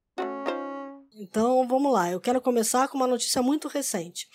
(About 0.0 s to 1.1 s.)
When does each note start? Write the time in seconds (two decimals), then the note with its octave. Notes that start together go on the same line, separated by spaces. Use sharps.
0.18 A3 C#4 F4 F#4
0.46 D#4 F4 C5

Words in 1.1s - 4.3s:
Então, vamos lá. Eu quero começar com uma notícia muito recente.